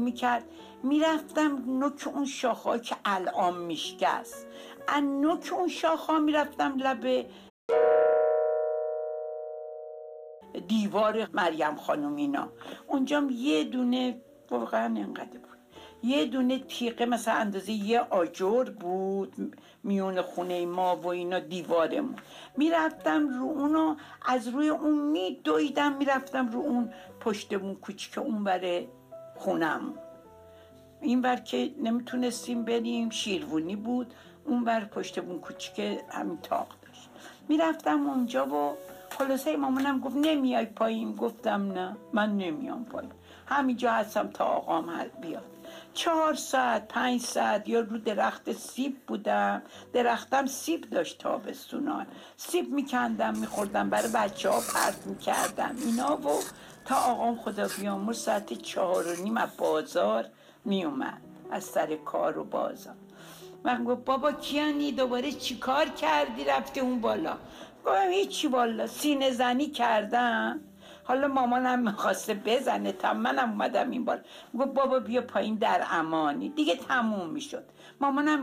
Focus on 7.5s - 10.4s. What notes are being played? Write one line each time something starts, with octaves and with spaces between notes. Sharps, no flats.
A#4 B4 C#5 D#5 F#5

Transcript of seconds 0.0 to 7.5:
می‌کرد. می‌رفتم نوک اون شاخه که الان میشکست. از نوک اون شاخه می‌رفتم لب